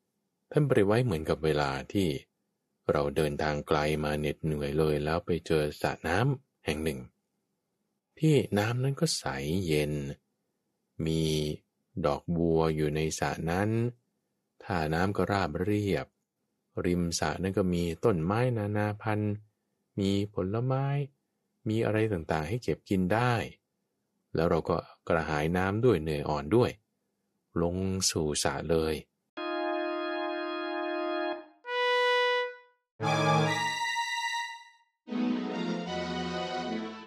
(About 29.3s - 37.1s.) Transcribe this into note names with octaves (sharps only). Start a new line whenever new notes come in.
D#4 F4 G#5
B4
A2 D#3 G#5 D6
A#5 B6
F#3 G#3 A3 B3 D#4
F3 A3 F5 A#5
E2 F3 F#4 D#5 F#5 B5
A3 E4